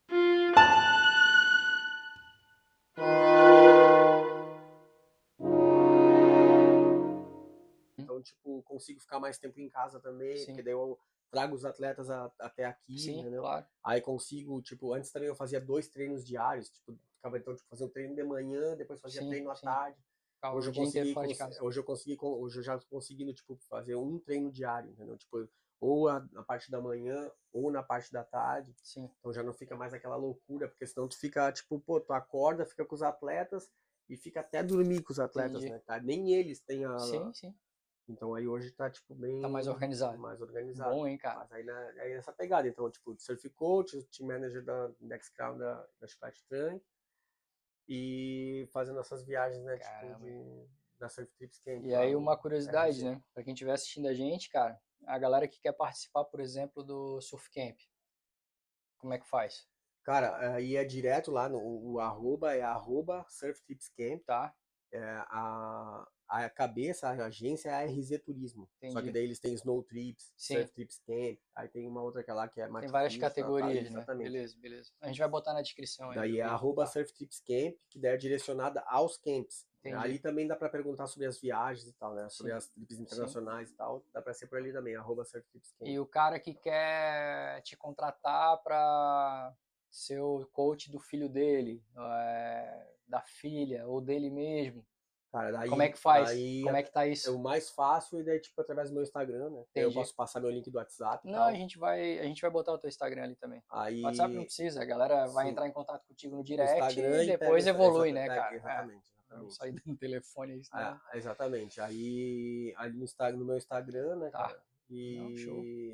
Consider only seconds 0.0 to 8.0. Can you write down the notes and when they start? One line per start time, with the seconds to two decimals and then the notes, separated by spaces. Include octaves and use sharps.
0.11 F4
0.57 A5 F#6
2.99 D#3 F4 B4
5.42 F#2 C#3 D#4 F4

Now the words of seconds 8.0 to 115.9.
Então, tipo, consigo ficar mais tempo em casa também, Sim. porque daí eu trago os atletas a- até aqui, Sim, entendeu? claro. Aí consigo, tipo, antes também eu fazia dois treinos diários, tipo, ficava então, tipo, fazia um treino de manhã, depois fazia Sim, treino à sim. tarde. Hoje eu consegui, hoje eu consegui, con- hoje eu já conseguindo, tipo, fazer um treino diário, entendeu? Tipo, ou a- na parte da manhã, ou na parte da tarde. Sim. Então já não fica mais aquela loucura, porque senão tu fica, tipo, pô, tu acorda, fica com os atletas e fica até dormir com os atletas, Entendi. né? Tá? Nem eles têm a. Sim, sim. Então aí hoje tá, tipo, bem. Tá mais organizado. Mais organizado. Bom, hein, cara? Mas aí, na, aí nessa pegada, então, tipo, surf coach, team manager da Next Crown da, da Chiclete Trunk e fazendo essas viagens, né, tipo, Caramba. de, da Surf Trips Camp. E aí uma curiosidade, RG. né? Pra quem estiver assistindo a gente, cara, a galera que quer participar, por exemplo, do Surf Camp, como é que faz? Cara, aí é direto lá no o arroba, é arroba Surf Trips Camp. Tá, É, a, a cabeça, a agência é a RZ Turismo. Só Entendi. que daí eles têm Snow Trips, Sim. Surf Trips Camp, aí tem uma outra que é lá que é tem várias Matista, tá, categorias, né? exatamente. Beleza, beleza. A gente vai botar na descrição aí. Daí é arroba Surf Trips Camp, que daí é direcionada aos camps. Entendi. Ali também dá pra perguntar sobre as viagens e tal, né? Sobre Sim. as trips internacionais e tal. Dá pra ser por ali também, arroba Surf Trips Camp. E o cara que quer te contratar para ser o coach do filho dele, é, da filha ou dele mesmo, Cara, daí, como é que faz? Aí Como é que tá é isso? o mais fácil e daí, tipo, através do meu Instagram, né? Eu Entendi. posso passar meu link do WhatsApp Não, tal. a gente vai, a gente vai botar o teu Instagram ali também. Aí... WhatsApp não precisa, a galera vai Sim. entrar em contato contigo no direct Instagram e depois pega- evolui, né, cara? É, Exatamente, sair dando telefone aí, senão... É, exatamente. Aí, ali no, Instagram, no meu Instagram, né, Tá. cara? E, Não,